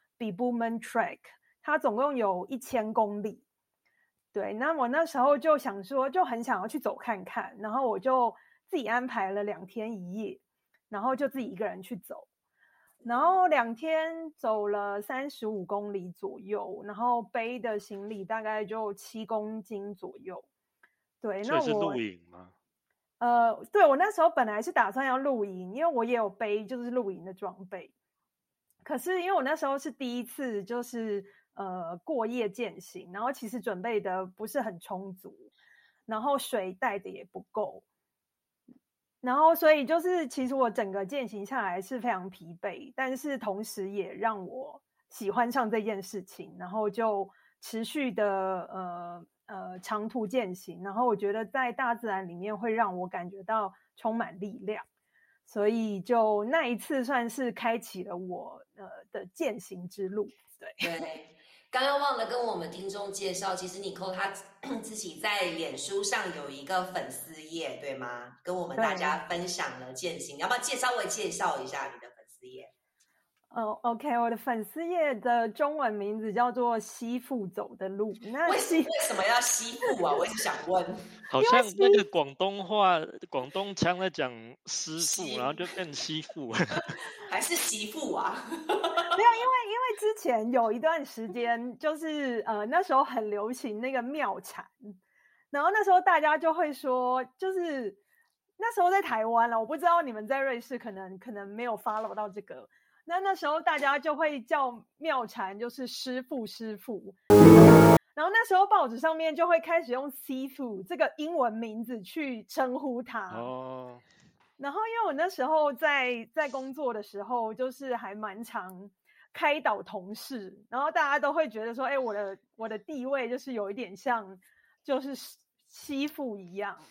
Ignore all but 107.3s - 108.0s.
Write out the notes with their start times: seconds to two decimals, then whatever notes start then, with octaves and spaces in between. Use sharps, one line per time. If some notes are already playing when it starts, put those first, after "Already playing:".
Already playing: G#2 G#4
107.40 E3
107.45 A4
107.56 A1
107.67 A#4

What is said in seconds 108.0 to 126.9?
然后那时候报纸上面就会开始用师傅这个英文名字去称呼他。哦，然后因为我那时候在在工作的时候，就是还蛮常开导同事，然后大家都会觉得说，哎，我的我的地位就是有一点像就是师傅一样，